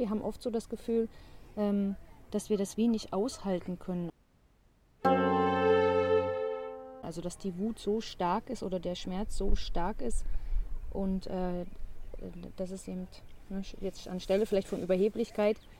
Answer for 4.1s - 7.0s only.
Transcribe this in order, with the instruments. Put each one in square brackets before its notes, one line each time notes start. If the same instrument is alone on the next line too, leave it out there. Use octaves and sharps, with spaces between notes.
[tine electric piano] F#2 F#3 [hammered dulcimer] C4 [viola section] A4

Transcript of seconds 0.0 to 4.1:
Wir haben oft so das Gefühl, ähm, dass wir das wie nicht aushalten können.